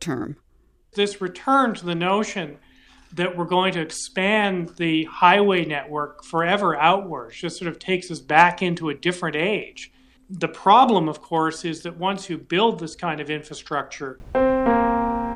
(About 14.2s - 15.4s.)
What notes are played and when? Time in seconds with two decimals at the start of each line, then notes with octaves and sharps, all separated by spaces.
14.35 C4
14.66 A#3